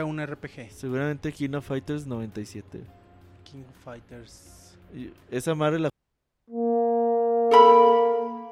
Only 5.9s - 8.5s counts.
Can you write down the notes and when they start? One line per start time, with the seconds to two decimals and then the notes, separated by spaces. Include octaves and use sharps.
6.50 A#3
7.51 A4 A#4 B5